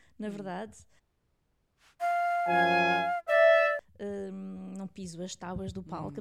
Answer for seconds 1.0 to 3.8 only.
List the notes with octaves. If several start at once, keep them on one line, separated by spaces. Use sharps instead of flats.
F5
F#2 F3 G#5
D5 E5